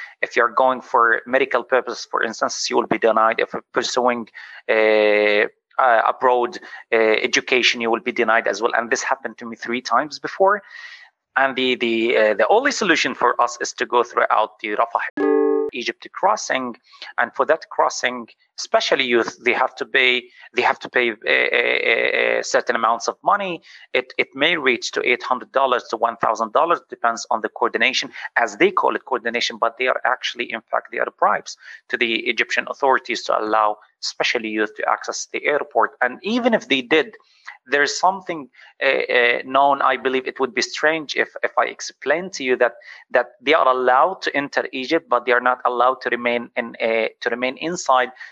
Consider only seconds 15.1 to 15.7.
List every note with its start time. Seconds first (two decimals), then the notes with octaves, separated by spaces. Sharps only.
15.17 D4
15.20 G4
15.23 A4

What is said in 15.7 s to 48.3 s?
Egypt crossing, and for that crossing, especially youth, they have to pay they have to pay a, a, a certain amounts of money. It it may reach to eight hundred dollars to one thousand dollars, depends on the coordination, as they call it coordination, but they are actually in fact they are bribes to the Egyptian authorities to allow especially youth to access the airport. And even if they did, there's something uh, uh, known. I believe it would be strange if if I explain to you that that they are allowed to enter Egypt, but they are not allowed to remain in uh, to remain inside.